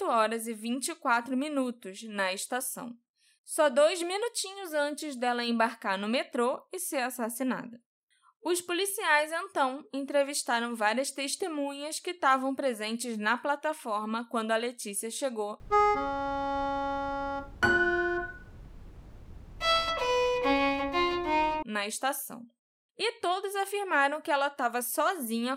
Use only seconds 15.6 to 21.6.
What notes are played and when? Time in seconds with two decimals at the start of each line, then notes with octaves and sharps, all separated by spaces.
15.71 G#4
15.95 C#4
17.63 F4 F#6
19.62 E5
19.99 B4
20.43 C#4
20.93 F4
21.25 D#4